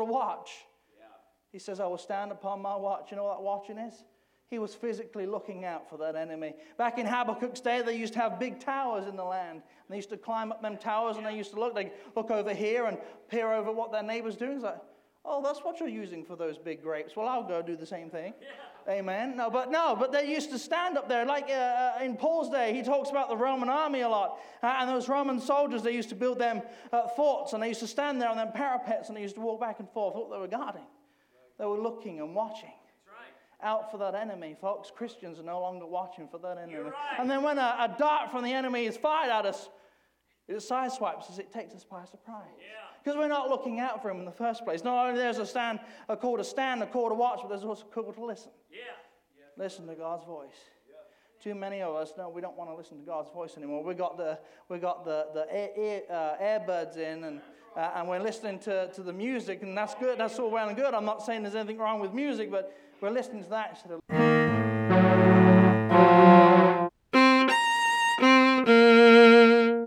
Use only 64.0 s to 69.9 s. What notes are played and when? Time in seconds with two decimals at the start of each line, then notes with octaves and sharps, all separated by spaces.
64.11 D#3 A#3
64.51 A2
64.90 F#3
65.91 F3 F#3
67.14 C4
67.50 A#5
68.20 C4
68.65 A#3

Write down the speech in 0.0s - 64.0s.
watch. He says, I will stand upon my watch. You know what that watching is? He was physically looking out for that enemy. Back in Habakkuk's day, they used to have big towers in the land. And they used to climb up them towers and they used to look. They look over here and peer over what their neighbor's doing. It's like, Oh, that's what you're using for those big grapes. Well, I'll go do the same thing. Amen. No, but no, but they used to stand up there. Like uh, in Paul's day, he talks about the Roman army a lot. Uh, and those Roman soldiers, they used to build them uh, forts and they used to stand there on them parapets and they used to walk back and forth. What they were guarding, they were looking and watching. Out for that enemy, folks. Christians are no longer watching for that enemy. right. And then when a, a dart from the enemy is fired at us, it sideswipes us, it takes us by surprise. Because we're not looking out for him in the first place. Not only there's a stand, a call to stand, a call to watch, but there's also a call to listen. Yeah. Listen to God's voice. Too many of us, no, we don't want to listen to God's voice anymore. We got the, we got the, the ear, ear, uh, earbuds in and, uh, and we're listening to, to the music, and that's good. That's all well and good. I'm not saying there's anything wrong with music, but we're listening to that instead of